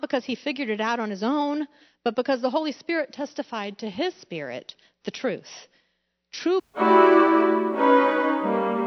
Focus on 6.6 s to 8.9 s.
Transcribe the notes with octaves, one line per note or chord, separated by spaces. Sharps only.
A3 E4 F#4 G4 D5
C#4 D#4 B4
G3 A#3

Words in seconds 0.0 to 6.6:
because he figured it out on his own, but because the Holy Spirit testified to his spirit the truth. True